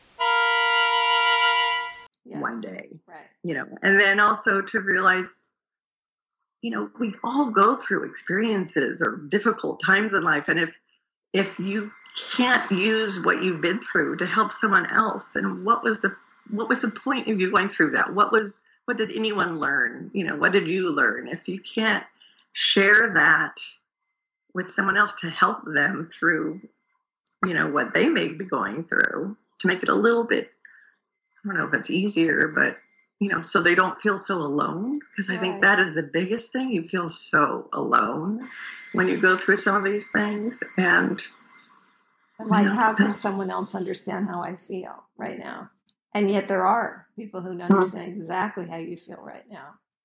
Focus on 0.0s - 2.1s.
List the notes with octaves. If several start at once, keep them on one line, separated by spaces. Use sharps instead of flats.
A#4 F5 B5